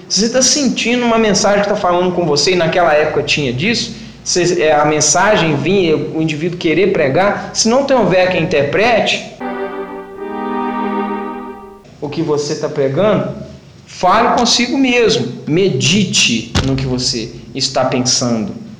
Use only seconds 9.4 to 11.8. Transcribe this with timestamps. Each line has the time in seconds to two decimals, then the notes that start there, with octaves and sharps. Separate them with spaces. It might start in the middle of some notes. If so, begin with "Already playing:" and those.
Already playing: F#3 B3 D4 G4
10.17 G#3 B3 D#4 G4